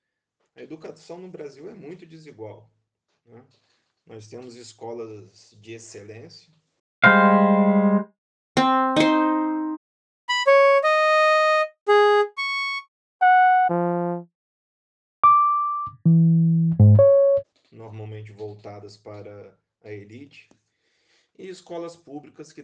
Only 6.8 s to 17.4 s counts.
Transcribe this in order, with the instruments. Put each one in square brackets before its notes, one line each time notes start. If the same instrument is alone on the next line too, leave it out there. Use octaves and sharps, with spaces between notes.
[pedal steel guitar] G3 G#3 C5 F5
[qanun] C4
D#4 C5
[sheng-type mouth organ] B5
C#5
D#5
G#4
C#6
[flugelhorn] F#5
F3
[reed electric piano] D6
E3
G#2
C#5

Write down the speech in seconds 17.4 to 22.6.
normalmente voltadas para a elite, e escolas públicas que